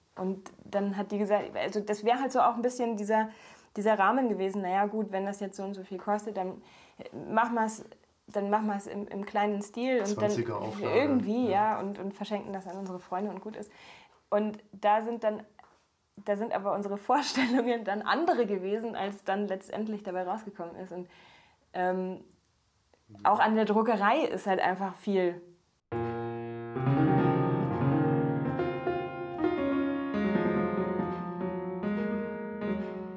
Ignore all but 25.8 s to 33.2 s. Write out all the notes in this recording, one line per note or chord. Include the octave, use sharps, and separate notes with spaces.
A#2
C3
C#3
D#3
F#3
F3
F3
A#2
C#3
D#3
A#3
C4
F4
F4
D#4
F4
C#4
C#4
G#3
F#3
F3
F3
F3
F#3
F3
F#3
G#3
A#3
G#3
G#3
F#3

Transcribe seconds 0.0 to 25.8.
Und dann hat die gesagt, also das wäre halt so auch ein bisschen dieser, dieser Rahmen gewesen, naja gut, wenn das jetzt so und so viel kostet, dann machen wir es dann machen wir es im, im, kleinen Stil und dann Auflage. irgendwie, ja, ja und, und verschenken das an unsere Freunde und gut ist. Und da sind dann, da sind aber unsere Vorstellungen dann andere gewesen, als dann letztendlich dabei rausgekommen ist. Und ähm, auch an der Druckerei ist halt einfach viel,